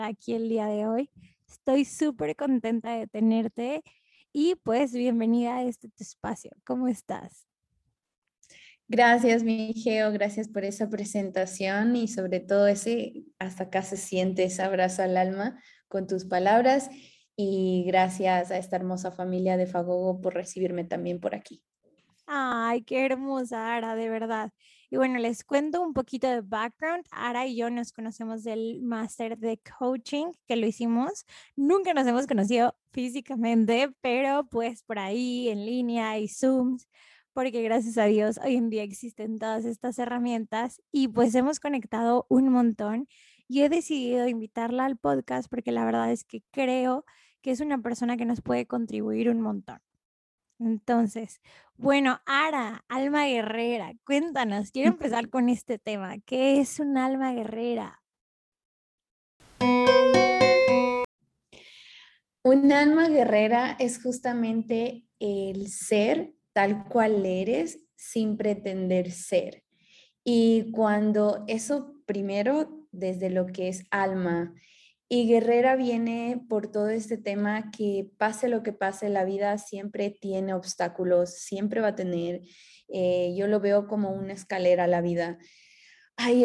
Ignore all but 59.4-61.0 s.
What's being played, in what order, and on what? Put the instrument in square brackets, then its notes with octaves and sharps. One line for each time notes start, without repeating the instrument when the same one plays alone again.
[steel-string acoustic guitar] B3
C5
F#4
C5
B3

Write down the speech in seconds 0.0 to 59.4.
aquí el día de hoy. Estoy súper contenta de tenerte y pues bienvenida a este espacio. ¿Cómo estás? Gracias, mi Geo, gracias por esa presentación y sobre todo ese, hasta acá se siente ese abrazo al alma con tus palabras y gracias a esta hermosa familia de Fagogo por recibirme también por aquí. Ay, qué hermosa, Ara, de verdad. Y bueno, les cuento un poquito de background. Ara y yo nos conocemos del máster de coaching que lo hicimos. Nunca nos hemos conocido físicamente, pero pues por ahí en línea y Zooms porque gracias a Dios hoy en día existen todas estas herramientas y pues hemos conectado un montón y he decidido invitarla al podcast porque la verdad es que creo que es una persona que nos puede contribuir un montón. Entonces, bueno, Ara, alma guerrera, cuéntanos, quiero empezar con este tema. ¿Qué es un alma guerrera?